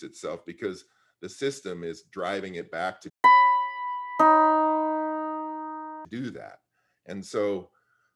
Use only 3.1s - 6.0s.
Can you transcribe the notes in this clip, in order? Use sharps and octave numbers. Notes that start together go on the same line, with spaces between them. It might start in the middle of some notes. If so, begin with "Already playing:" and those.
B5
D#4